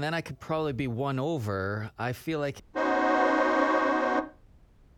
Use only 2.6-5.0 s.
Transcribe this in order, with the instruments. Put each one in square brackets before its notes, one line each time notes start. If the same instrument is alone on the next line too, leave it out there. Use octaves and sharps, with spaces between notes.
[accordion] B3 C#4 D#4 F#4 C5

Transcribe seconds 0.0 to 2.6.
then I could probably be won over. I feel like